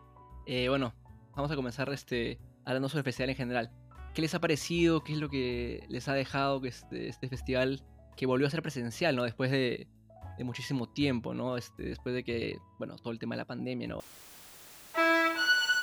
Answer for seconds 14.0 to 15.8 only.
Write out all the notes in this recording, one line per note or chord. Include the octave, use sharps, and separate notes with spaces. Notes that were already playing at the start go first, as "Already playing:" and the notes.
E4
F#6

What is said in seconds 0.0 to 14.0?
Eh, bueno, vamos a comenzar este, hablando sobre el festival en general. ¿Qué les ha parecido? ¿Qué es lo que les ha dejado que este, este festival que volvió a ser presencial, ¿no? Después de, de muchísimo tiempo, ¿no? Este, después de que, bueno, todo el tema de la pandemia, ¿no?